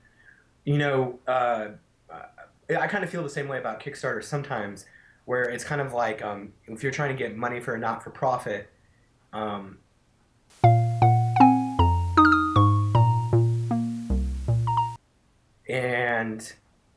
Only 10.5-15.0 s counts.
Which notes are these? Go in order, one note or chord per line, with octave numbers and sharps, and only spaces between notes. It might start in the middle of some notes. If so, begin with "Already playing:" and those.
A#2 F5
A#2 F#5
F#5
C4 G#5
F2 A#5
D#4 D#6
F6
D#6
G#2 C#6
A#2 A#5
A#2
A#3
C2
A#2
A#5
A#5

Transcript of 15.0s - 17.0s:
and